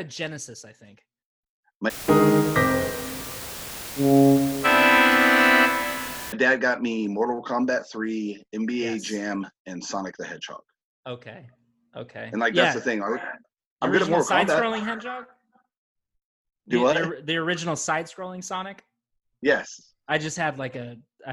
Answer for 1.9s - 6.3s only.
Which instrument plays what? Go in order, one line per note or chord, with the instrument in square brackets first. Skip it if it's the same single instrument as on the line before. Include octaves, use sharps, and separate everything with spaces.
[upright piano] D3 D#3 G#3 D#4 G#4 A#4
F1 C4 D6 G6 A#6 B6
[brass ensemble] C#3
[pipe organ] B3 C4 D4 E4 D5 E5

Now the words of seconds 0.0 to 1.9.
Genesis, I think. My